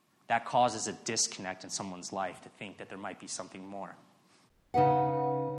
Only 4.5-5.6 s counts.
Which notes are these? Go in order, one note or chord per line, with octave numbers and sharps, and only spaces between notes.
C#3 D#4 B4 F#5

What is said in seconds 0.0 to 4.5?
that causes a disconnect in someone's life to think that there might be something more.